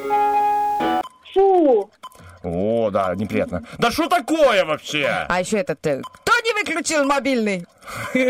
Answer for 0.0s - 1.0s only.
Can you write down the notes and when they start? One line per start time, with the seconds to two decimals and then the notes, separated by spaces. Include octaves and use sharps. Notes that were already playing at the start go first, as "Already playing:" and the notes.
Already playing: C#4 G#4 C#5
0.10 G#5
0.33 G#5
0.80 B3 E4 B4 D5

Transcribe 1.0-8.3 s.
Фу. О, да, неприятно. Да что такое вообще? А еще этот, э, кто не выключил мобильный?